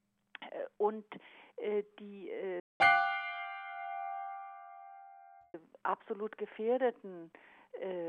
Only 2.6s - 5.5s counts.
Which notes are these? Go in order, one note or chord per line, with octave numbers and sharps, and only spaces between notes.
F5 G5 D6 F#6 C7